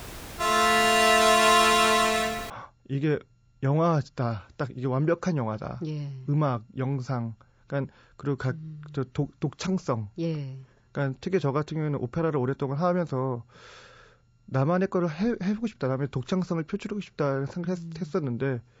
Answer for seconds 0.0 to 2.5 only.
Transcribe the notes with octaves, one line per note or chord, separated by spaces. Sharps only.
A3 F4 E5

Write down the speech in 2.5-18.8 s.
이게 영화다. 딱 이게 완벽한 영화다. 예. 음악, 영상, 그러니까 그리고 각 음. 저 독, 독창성. 예. 그러니까 특히 저 같은 경우에는 오페라를 오랫동안 하면서 나만의 거를 해, 해보고 싶다. 남의 독창성을 표출하고 싶다 생각했었는데 음.